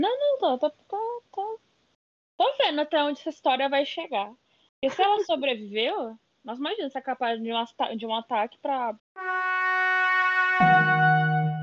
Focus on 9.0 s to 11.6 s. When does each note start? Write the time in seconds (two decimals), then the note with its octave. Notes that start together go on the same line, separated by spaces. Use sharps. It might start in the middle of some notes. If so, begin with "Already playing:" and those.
9.18 F#4
10.60 D#3 F#5